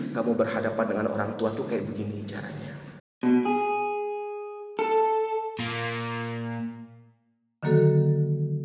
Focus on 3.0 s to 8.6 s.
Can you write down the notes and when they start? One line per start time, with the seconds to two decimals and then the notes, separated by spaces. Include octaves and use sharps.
3.23 B2
3.45 G#4
4.79 A4
5.59 A#2 A#3
7.63 D3 D#3 F#3 A#3 F#4 A4